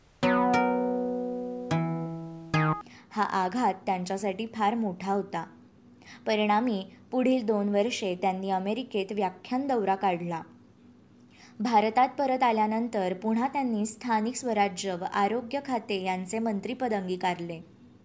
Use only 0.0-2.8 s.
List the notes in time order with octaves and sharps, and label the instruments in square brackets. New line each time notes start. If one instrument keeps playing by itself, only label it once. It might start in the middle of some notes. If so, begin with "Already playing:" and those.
[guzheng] F#3 [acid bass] B3
[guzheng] A#4
E3
[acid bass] D#3 [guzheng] G#4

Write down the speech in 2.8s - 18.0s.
हा आघात त्यांच्यासाठी फार मोठा होता. परिणामी पुढील दोन वर्षे त्यांनी अमेरिकेत व्याख्यान दौरा काढला. भारतात परत आल्यानंतर पुन्हा त्यांनी स्थानिक स्वराज्य व आरोग्य खाते यांचे मंत्रीपद अंगीकारले.